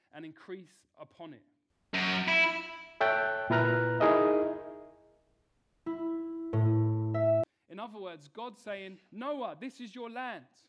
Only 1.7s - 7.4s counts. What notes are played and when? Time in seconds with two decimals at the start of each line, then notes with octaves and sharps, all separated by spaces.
1.94 F#2
2.28 E4
3.01 A4 C#5 E5 G5 A5 F#6
3.50 A#2 E4 B4 A#5 F6 F#6
4.00 D#4 E4 G#4 A#4 D#5 E5
5.86 E4
6.53 A2
7.14 E5